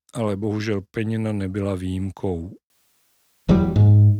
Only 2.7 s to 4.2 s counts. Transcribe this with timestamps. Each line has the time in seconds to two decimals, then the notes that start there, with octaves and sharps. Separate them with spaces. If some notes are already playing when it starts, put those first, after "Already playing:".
3.48 D#1 E2 F#3 G3
3.76 G#2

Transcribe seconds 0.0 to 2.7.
ale bohužel Penina nebyla výjimkou.